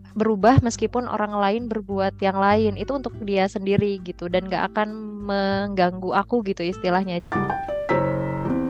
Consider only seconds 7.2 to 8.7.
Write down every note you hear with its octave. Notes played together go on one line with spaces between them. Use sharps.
F#1 G3 F#5 D6 A6
G5
D5
F#1 C5 C#5 A#5 E6 B6
E2 C4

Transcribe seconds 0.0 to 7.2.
berubah meskipun orang lain berbuat yang lain. Itu untuk dia sendiri gitu dan gak akan mengganggu aku gitu istilahnya.